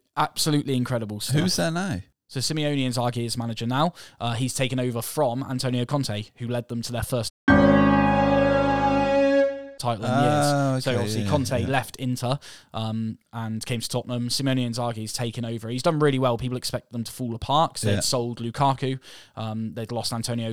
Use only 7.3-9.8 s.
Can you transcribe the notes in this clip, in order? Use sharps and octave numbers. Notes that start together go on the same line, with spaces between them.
G#1 C#4 G6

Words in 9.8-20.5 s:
title in Oh, years. So obviously yeah, Conte yeah. left Inter um, and came to Tottenham. Simone Inzaghi's taken over. He's done really well. People expect them to fall apart because Yeah. they'd sold Lukaku, um, they'd lost Antonio